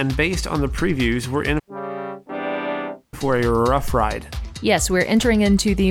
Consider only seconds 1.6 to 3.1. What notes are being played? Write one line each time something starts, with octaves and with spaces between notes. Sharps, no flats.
C#3 G3
E2 C3 G3 B3 D4